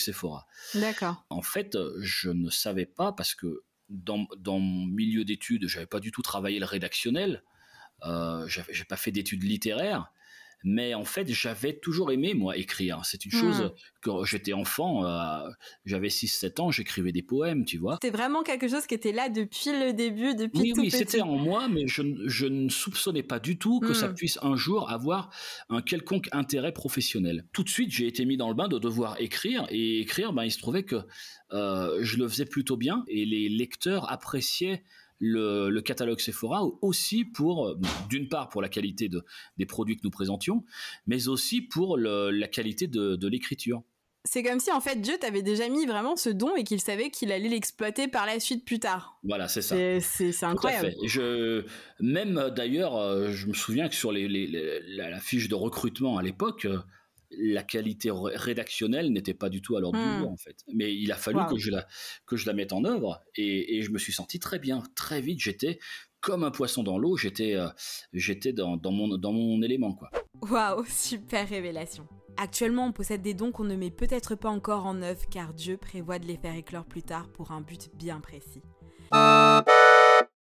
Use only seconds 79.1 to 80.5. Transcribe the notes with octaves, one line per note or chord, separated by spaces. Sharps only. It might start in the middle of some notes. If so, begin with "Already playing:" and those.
D3 A3 A5 D#6 E6
A4 B4 D5 D#5 F#5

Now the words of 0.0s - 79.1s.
Sephora. D'accord. En fait, je ne savais pas parce que dans, dans mon milieu d'études, j'avais pas du tout travaillé le rédactionnel. Euh, j'ai pas fait d'études littéraires mais en fait j'avais toujours aimé moi écrire c'est une chose hmm. quand j'étais enfant euh, j'avais 6 7 ans j'écrivais des poèmes tu vois c'était vraiment quelque chose qui était là depuis le début depuis oui tout oui c'était en moi mais je, je, ne soupçonnais pas du tout que ça hmm. puisse un jour avoir un quelconque intérêt professionnel tout de suite j'ai été mis dans le bain de devoir écrire et écrire ben il se trouvait que euh, je le faisais plutôt bien et les lecteurs appréciaient le, catalogue Sephora aussi pour, euh, d'une part pour la qualité de, des produits que nous présentions, mais aussi pour la qualité de, l'écriture. c'est comme si en fait Dieu t'avait déjà mis vraiment ce don et qu'il savait qu'il allait l'exploiter par la suite plus tard. Voilà, c'est ça. C'est incroyable. Je, même d'ailleurs, euh, je me souviens que sur les, la, fiche de recrutement à l'époque, euh, la qualité rédactionnelle n'était pas du tout à l'ordre du hmm. jour en fait. Mais il a fallu que je la que je la mette en œuvre et, et je me suis senti très bien, très vite. J'étais comme un poisson dans l'eau. J'étais euh, j'étais dans, dans, mon dans mon élément quoi. Waouh, super révélation. Actuellement, on possède des dons qu'on ne met peut-être pas encore en œuvre car Dieu prévoit de les faire éclore plus tard pour un but bien précis.